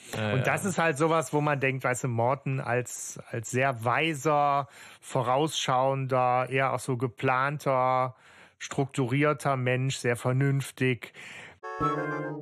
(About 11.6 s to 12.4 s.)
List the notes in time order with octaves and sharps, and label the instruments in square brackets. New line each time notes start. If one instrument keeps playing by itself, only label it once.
[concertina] F#4 A4 C#5
[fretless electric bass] D3 D#3 [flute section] C#6 E6
[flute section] F4 C5
[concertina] C#4 A4 D6
D#4 G#4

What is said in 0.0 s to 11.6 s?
Ja, und das ist halt sowas, wo man denkt, weißt du, Morten als, als sehr weiser, vorausschauender, eher auch so geplanter, strukturierter Mensch, sehr vernünftig,